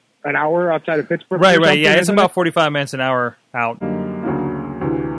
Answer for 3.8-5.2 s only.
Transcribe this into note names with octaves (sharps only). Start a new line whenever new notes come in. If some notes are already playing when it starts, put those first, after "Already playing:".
Already playing: F#2 D3 G3 A#3 D#4
D2 C#3 F#3 A#3
D2 C3 E3